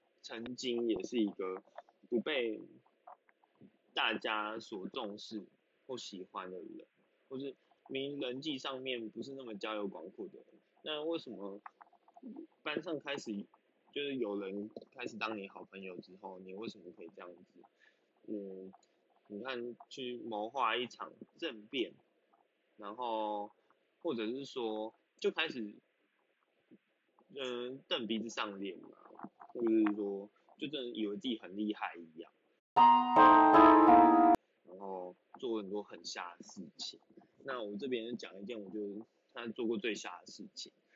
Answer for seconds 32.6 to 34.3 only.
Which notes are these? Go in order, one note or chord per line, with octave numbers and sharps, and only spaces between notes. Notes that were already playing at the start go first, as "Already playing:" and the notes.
B3 A#5 C6 D#6
A3 D#4 C5 G5
D#4 E4 G#4 A4
A#3 B3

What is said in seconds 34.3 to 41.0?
然后做很多很瞎的事情。那我这边讲一件，我就他做过最瞎的事情，